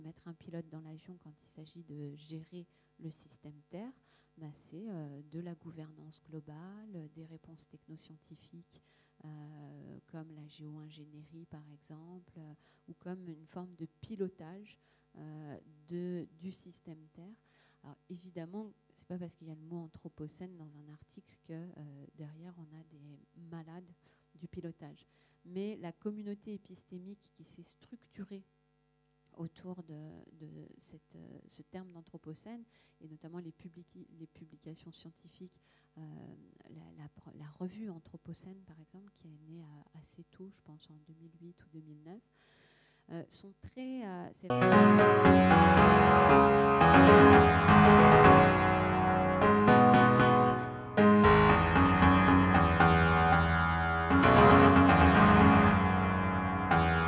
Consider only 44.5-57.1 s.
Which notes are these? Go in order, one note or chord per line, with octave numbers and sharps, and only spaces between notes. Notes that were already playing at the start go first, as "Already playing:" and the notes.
Already playing: B2 B3
F#3
G#2 G#3
G#2 G#3
F#2 F#3
E2 E3
C#2 C#3
C#2 C#3
E2 E3
F#2 F#3
G#2 G#3
F#2
E2
G#1 G#2
G#2 G#3
B2 B3
G#2 G#3
F#2 F#3
G#2 G#3
B2 B3
B2 B3
B2 B3
G#2 G#3
G#1 G#2
E2
F#2
F#2
F#2
E2
E2
E2
F#2
B1 B2
C#2 C#3
F#2
F#2
F#2
E2
F#2
G#1 G#2
F#2
E2